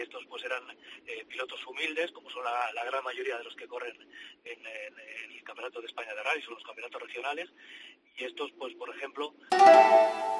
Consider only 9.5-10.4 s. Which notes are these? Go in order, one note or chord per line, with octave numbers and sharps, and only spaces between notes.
F#4
G4
E4
A4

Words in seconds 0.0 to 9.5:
estos pues eran eh, pilotos humildes, como son la, gran mayoría de los que corren en, el Campeonato de España de Rallys o los campeonatos regionales, y estos pues por ejemplo,